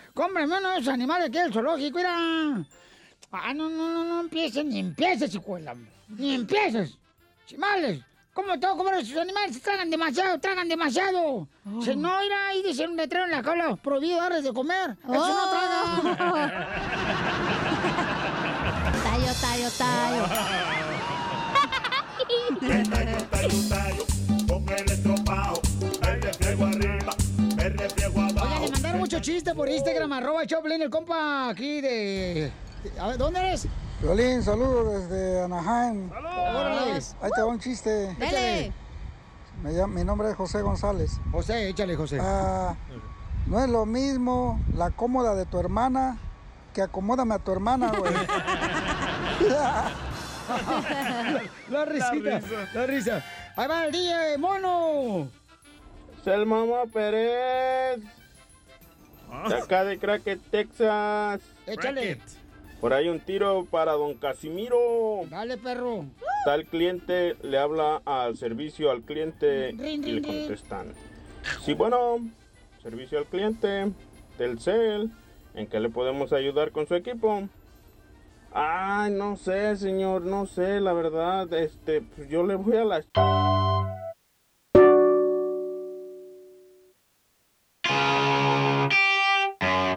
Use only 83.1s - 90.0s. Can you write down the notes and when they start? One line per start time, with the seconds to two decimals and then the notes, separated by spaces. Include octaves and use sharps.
83.17 G2 E5 F#5 C6
84.75 F#4 D5
87.85 C#3 F4
88.91 G4
89.62 F#2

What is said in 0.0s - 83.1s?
Cómprame uno de esos animales aquí del zoológico, mira. Ah, no, no, no, no empieces, ni empieces, hijuela. Ni empieces. Chimales. ¿Cómo que comer esos animales? Tragan demasiado, tragan demasiado. Dice, no, mira, ahí dice un letrero en la jaula, prohibido darles de comer. Eso no tallo, tallo. Tallo, tallo, tallo. Con el estropado. Arriba, refriego abajo. Oigan, le mandaron mucho chiste por Instagram, arroba Choplin, el compa aquí de... A ver, ¿dónde eres? Violín, saludos desde Anaheim. Órale. Ahí te va un chiste. Dale. Me llamo- mi nombre es José González. José, échale, José. Ah, no es lo mismo la cómoda de tu hermana que acomódame a tu hermana, güey. La risita, la risa. Ahí va el DJ, mono. el Mamá Pérez. De acá de Cracket, Texas. Échale. Por ahí un tiro para don Casimiro. Dale, perro. El cliente, le habla al servicio al cliente Rin, y le contestan. Sí, bueno, servicio al cliente, Telcel, ¿en qué le podemos ayudar con su equipo? Ay, no sé, señor, no sé, la verdad, este, pues yo le voy a las